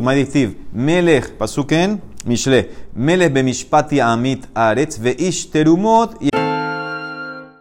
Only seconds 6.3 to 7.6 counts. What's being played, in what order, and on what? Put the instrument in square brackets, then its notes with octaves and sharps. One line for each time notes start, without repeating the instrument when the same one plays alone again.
[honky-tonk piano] D#3 C4 [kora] A4 F5 [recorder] F6